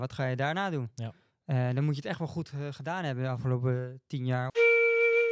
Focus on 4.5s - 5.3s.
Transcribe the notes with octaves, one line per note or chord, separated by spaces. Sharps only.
A#4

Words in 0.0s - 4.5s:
Wat ga je daarna doen? Ja. Eh, dan moet je het echt wel goed eh, gedaan hebben de afgelopen tien jaar